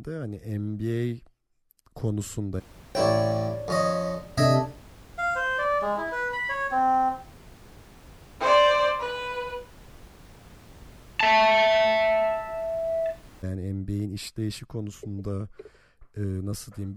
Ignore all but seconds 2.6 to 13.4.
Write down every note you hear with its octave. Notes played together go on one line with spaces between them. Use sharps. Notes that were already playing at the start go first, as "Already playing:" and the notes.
A1 E4 C#5 D5 G5
F2 C#4 D#5
C3 D4 A4 D#5 E5 G#5
F5
C5
D5
G#3
E4
B4
B5
C#5
C4
C5 D5
B4
E5 A5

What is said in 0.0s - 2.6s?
de hani NBA konusunda